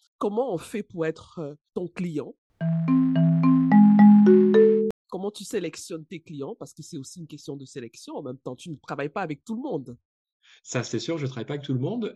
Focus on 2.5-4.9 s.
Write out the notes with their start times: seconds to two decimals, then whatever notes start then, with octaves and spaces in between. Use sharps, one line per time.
2.61 E3
2.88 C4
3.16 E3
3.43 C4
3.72 G#3
3.99 G#3
4.26 F#4
4.54 A4